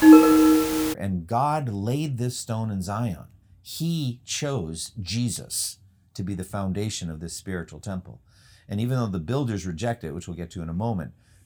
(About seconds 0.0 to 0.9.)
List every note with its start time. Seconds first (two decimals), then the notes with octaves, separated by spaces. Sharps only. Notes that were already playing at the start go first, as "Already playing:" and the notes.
0.02 D#4
0.12 A#4
0.23 A#4